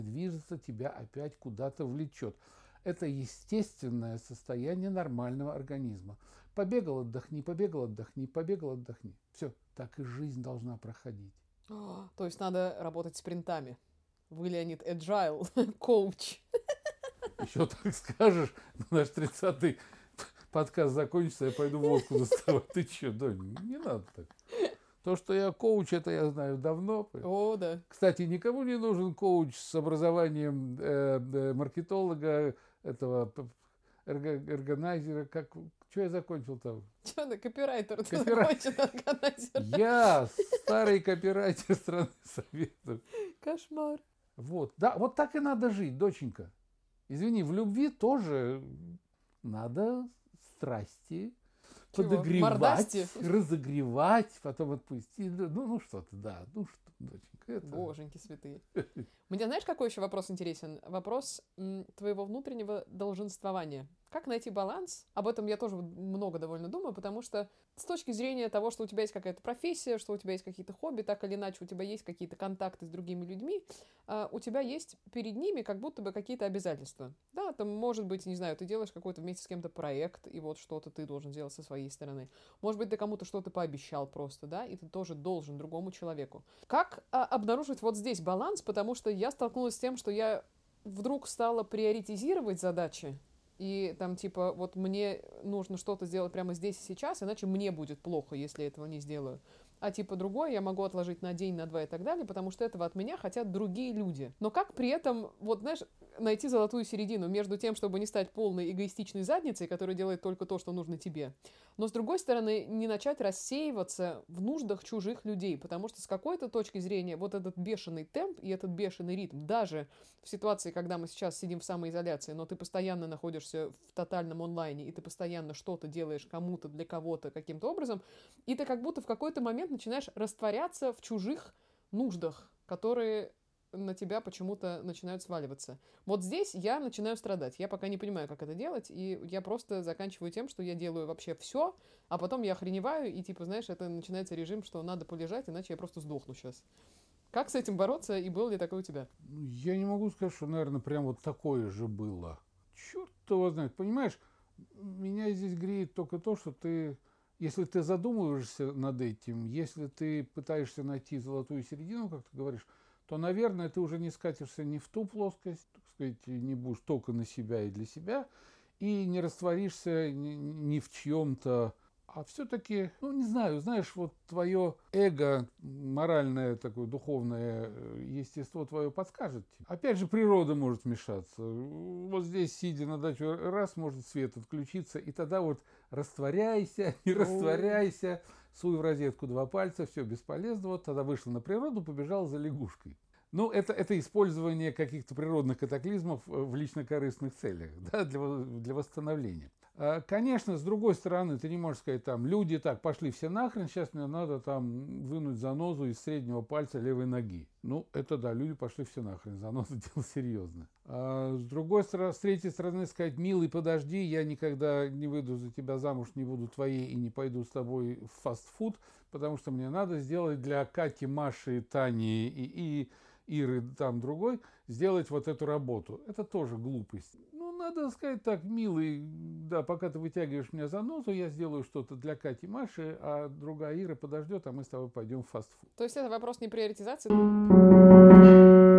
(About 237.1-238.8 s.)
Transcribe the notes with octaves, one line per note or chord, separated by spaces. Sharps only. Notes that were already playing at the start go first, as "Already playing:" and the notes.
Already playing: G#3
F#3
F#3
F#3
F#3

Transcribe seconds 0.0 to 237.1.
движется, тебя опять куда-то влечет. Это естественное состояние нормального организма. Побегал, отдохни, побегал, отдохни, побегал, отдохни. Все, так и жизнь должна проходить. То есть надо работать с принтами. Вы, Леонид, agile, коуч. Еще так скажешь, наш 30-й подкаст закончится, я пойду водку доставать. Ты что, Донь, не надо так. То, что я коуч, это я знаю давно. О, да. Кстати, никому не нужен коуч с образованием э, э, маркетолога, этого эрго, эргонайзера. Как, что я закончил там? Что ты, копирайтер, ты Копирайтер. закончил органайзер. Я старый копирайтер страны Советов. Кошмар. Вот, да, вот так и надо жить, доченька. Извини, в любви тоже надо страсти Чего, подогревать, мордасти? разогревать, потом отпустить. Ну, ну что ты, да, ну что, доченька, это... Боженьки святые. Мне знаешь, какой еще вопрос интересен? Вопрос твоего внутреннего долженствования. Как найти баланс? Об этом я тоже много довольно думаю, потому что с точки зрения того, что у тебя есть какая-то профессия, что у тебя есть какие-то хобби, так или иначе у тебя есть какие-то контакты с другими людьми, а, у тебя есть перед ними как будто бы какие-то обязательства. Да, там может быть, не знаю, ты делаешь какой-то вместе с кем-то проект, и вот что-то ты должен делать со своей стороны. Может быть, ты кому-то что-то пообещал просто, да, и ты тоже должен другому человеку. Как а, обнаружить вот здесь баланс? Потому что я столкнулась с тем, что я вдруг стала приоритизировать задачи, и там типа вот мне нужно что-то сделать прямо здесь и сейчас, иначе мне будет плохо, если этого не сделаю. А типа другое я могу отложить на день, на два и так далее, потому что этого от меня хотят другие люди. Но как при этом, вот знаешь, найти золотую середину между тем, чтобы не стать полной эгоистичной задницей, которая делает только то, что нужно тебе, но с другой стороны не начать рассеиваться в нуждах чужих людей, потому что с какой-то точки зрения вот этот бешеный темп и этот бешеный ритм, даже в ситуации, когда мы сейчас сидим в самоизоляции, но ты постоянно находишься в тотальном онлайне, и ты постоянно что-то делаешь кому-то, для кого-то, каким-то образом, и ты как будто в какой-то момент начинаешь растворяться в чужих нуждах, которые на тебя почему-то начинают сваливаться. Вот здесь я начинаю страдать. Я пока не понимаю, как это делать, и я просто заканчиваю тем, что я делаю вообще все, а потом я охреневаю, и типа, знаешь, это начинается режим, что надо полежать, иначе я просто сдохну сейчас. Как с этим бороться, и был ли такой у тебя? Ну, Я не могу сказать, что, наверное, прям вот такое же было. Черт его знает. Понимаешь, меня здесь греет только то, что ты, если ты задумываешься над этим, если ты пытаешься найти золотую середину, как ты говоришь, то, наверное, ты уже не скатишься ни в ту плоскость, так сказать, не будешь только на себя и для себя, и не растворишься ни, ни в чьем-то а все-таки, ну, не знаю, знаешь, вот твое эго, моральное такое, духовное э, естество твое подскажет. Опять же, природа может вмешаться. Вот здесь, сидя на даче, раз может свет отключиться, и тогда вот растворяйся, не растворяйся, суй в розетку два пальца, все бесполезно. Вот тогда вышла на природу, побежал за лягушкой. Ну, это, это использование каких-то природных катаклизмов э, в лично-корыстных целях, да, для, для восстановления. А, Конечно, с другой стороны, ты не можешь сказать, там, люди так, пошли все нахрен, сейчас мне надо там вынуть занозу из среднего пальца левой ноги. Ну, это да, люди пошли все нахрен, заноза дело серьезно. А с другой стороны, с третьей стороны сказать, милый, подожди, я никогда не выйду за тебя замуж, не буду твоей и не пойду с тобой в фастфуд, потому что мне надо сделать для Кати, Маши, Тани и, и Иры там другой, сделать вот эту работу. Это тоже глупость. Надо сказать так, милый, да, пока ты вытягиваешь меня за носу, я сделаю что-то для Кати, Маши, а другая Ира подождет, а мы с тобой пойдем в фастфуд. То есть это вопрос не приоритизации